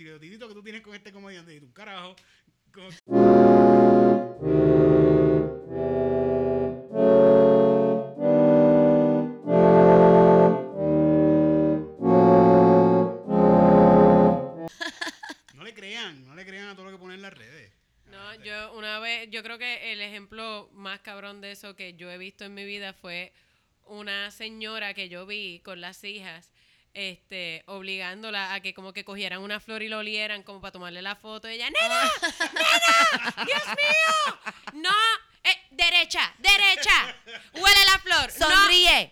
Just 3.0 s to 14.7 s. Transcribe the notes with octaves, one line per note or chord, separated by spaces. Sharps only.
B2 G#3 C#4 F4
D2 C3 D#3
E2 C3 E3
C#3 F#3 A3
D#3 G3 B3 D4
C3 F3 A3 D4
D#2 D#3 G3
A2 F3 A#3 C#4 F#4
E2 C#3 F3 G#3 C4
E3